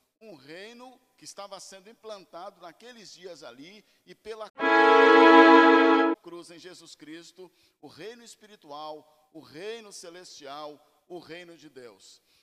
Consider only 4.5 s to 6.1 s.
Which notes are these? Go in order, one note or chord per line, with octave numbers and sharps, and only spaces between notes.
C#4 E4 A4 A#4 G#5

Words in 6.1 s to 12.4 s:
cruz em Jesus Cristo, o reino espiritual, o reino celestial, o reino de Deus.